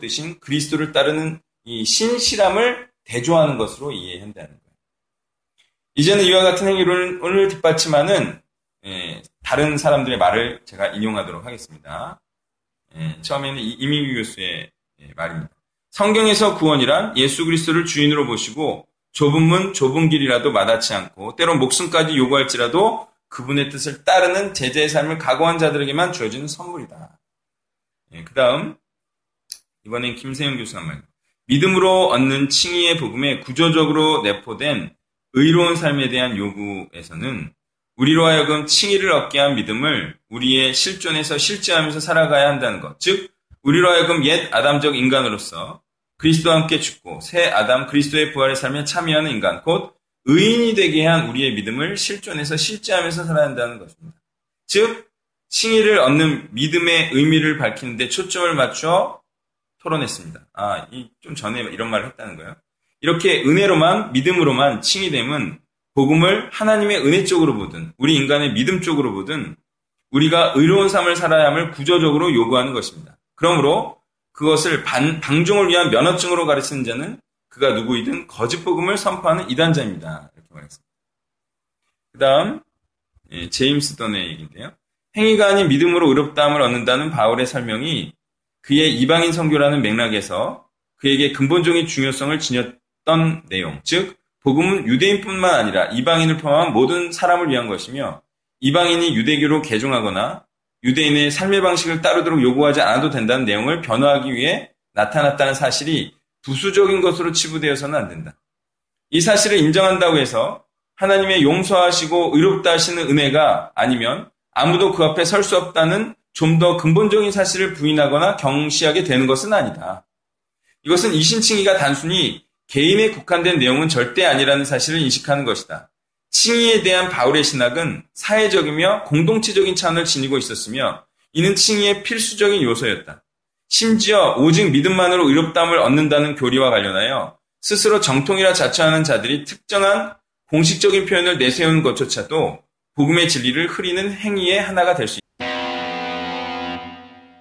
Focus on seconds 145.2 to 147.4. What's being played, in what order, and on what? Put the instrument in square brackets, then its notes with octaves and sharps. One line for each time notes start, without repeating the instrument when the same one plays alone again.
[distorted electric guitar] F2 [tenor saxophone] B3